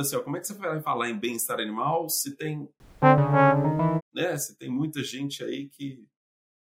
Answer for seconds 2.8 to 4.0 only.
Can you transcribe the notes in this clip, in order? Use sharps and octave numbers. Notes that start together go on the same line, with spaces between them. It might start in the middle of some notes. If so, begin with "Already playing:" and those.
D3 C4
C#3
D3 C#4
D3
D#3
E3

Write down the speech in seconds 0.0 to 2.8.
assim, ó, como é que você vai falar em bem-estar animal se tem,